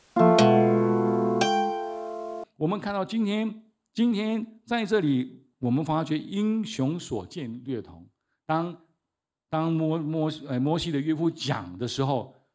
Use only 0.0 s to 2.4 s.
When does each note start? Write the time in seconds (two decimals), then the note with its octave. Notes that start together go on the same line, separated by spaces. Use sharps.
0.16 F3 A3 A#3 F4
0.39 B2 G#3
1.41 G5